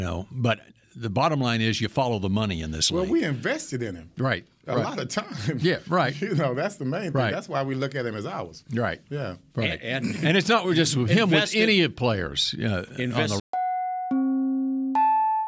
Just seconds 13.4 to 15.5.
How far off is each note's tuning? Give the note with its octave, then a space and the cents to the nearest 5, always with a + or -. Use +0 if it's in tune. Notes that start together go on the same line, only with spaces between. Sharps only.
F#5 -10
C4 +25
A5 -10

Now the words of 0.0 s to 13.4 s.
know, but the bottom line is you follow the money in this Well, league. Well, we invested in him. right. A right. lot of time. Yeah, right. You know, that's the main thing. Right. That's why we look at him as ours. Right. Yeah. Right. And- And, it's not just with him, with any of players uh, on Invest the